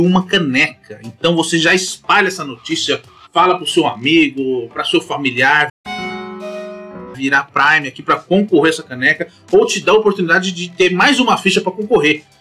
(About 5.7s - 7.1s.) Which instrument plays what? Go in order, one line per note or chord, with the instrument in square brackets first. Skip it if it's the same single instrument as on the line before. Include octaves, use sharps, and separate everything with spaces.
[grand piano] G#3 [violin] F#5
[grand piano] F#3
G#3
[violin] D#5
[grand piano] C#4
F#3 B3